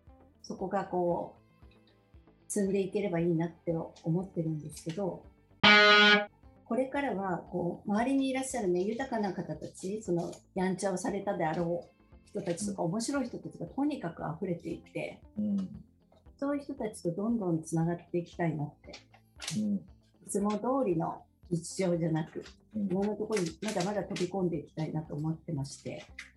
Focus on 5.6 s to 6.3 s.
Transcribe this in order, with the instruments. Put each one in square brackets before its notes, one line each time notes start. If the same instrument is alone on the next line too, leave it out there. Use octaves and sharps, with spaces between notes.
[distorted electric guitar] G#3